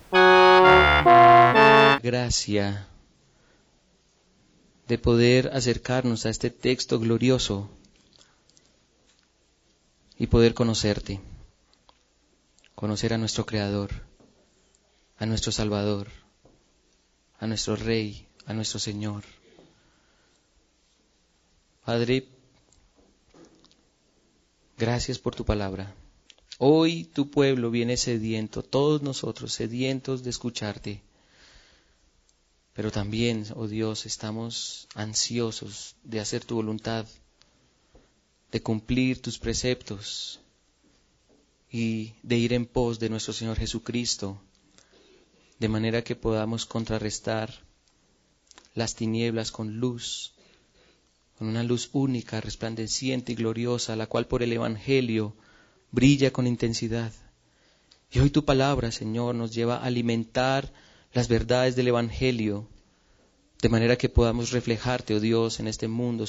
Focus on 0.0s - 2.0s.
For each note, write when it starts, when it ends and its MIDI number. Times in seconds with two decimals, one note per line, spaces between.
0.14 0.79 54
0.14 0.58 78
0.14 0.58 80
0.14 0.58 87
0.64 0.99 38
0.64 0.99 77
1.06 1.51 47
1.06 1.48 65
1.54 1.93 49
1.54 1.88 57
1.54 1.93 81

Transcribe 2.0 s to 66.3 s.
gracia de poder acercarnos a este texto glorioso y poder conocerte, conocer a nuestro Creador, a nuestro Salvador, a nuestro Rey, a nuestro Señor. Padre, gracias por tu palabra. Hoy tu pueblo viene sediento, todos nosotros sedientos de escucharte. Pero también, oh Dios, estamos ansiosos de hacer tu voluntad de cumplir tus preceptos y de ir en pos de nuestro Señor Jesucristo, de manera que podamos contrarrestar las tinieblas con luz, con una luz única, resplandeciente y gloriosa, la cual por el Evangelio brilla con intensidad. Y hoy tu palabra, Señor, nos lleva a alimentar las verdades del Evangelio, de manera que podamos reflejarte, oh Dios, en este mundo